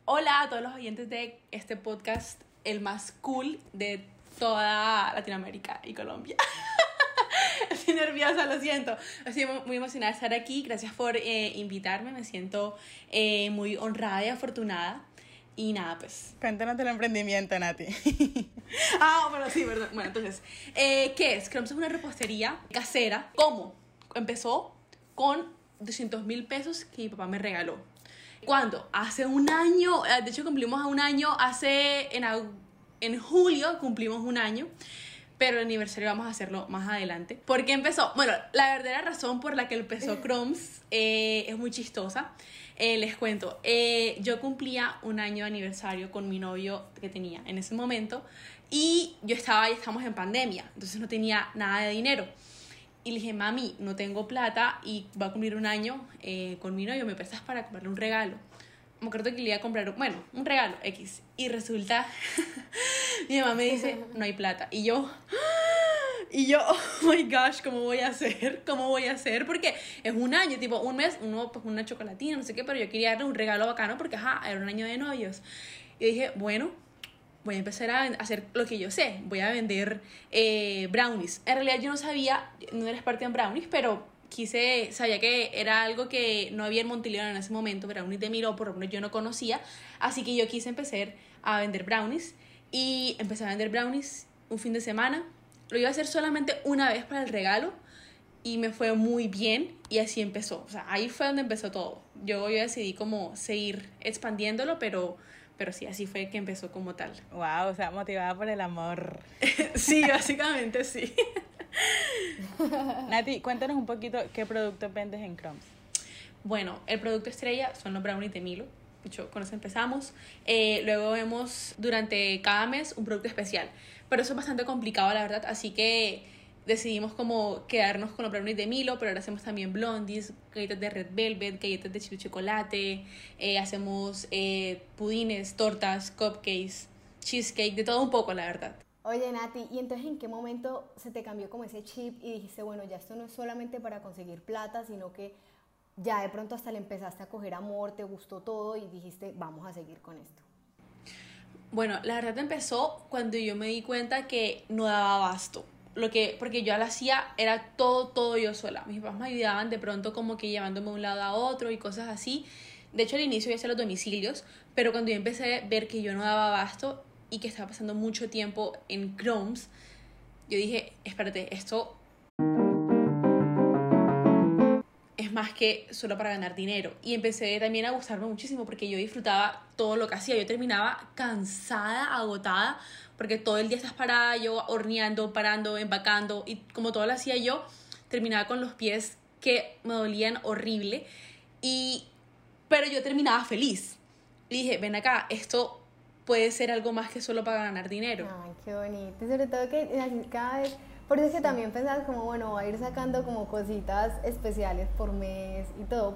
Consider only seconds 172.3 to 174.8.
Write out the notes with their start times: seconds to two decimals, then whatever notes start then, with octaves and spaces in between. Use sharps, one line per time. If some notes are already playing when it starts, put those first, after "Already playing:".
172.39 D#3
172.55 G3 A#3 D#4
172.72 D#3
172.89 G3 A#3 D#4
173.06 D3
173.23 G3 C4 D#4
173.40 D3
173.56 G3 C4 D#4
173.74 C#3
173.91 F#3 A3 C#4 E4
174.08 C#3
174.24 F#3 A3 C#4 E4
174.42 E3
174.58 A3 C4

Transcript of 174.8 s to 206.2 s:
es más que solo para ganar dinero. Y empecé también a gustarme muchísimo porque yo disfrutaba todo lo que hacía. Yo terminaba cansada, agotada, porque todo el día estás parada, yo horneando, parando, empacando, y como todo lo hacía yo, terminaba con los pies que me dolían horrible. Y, pero yo terminaba feliz. Y dije, ven acá, esto puede ser algo más que solo para ganar dinero. Ay, qué bonito. Y sobre todo que cada vez, por eso que también pensás como, bueno, va a ir sacando como cositas especiales por mes y todo.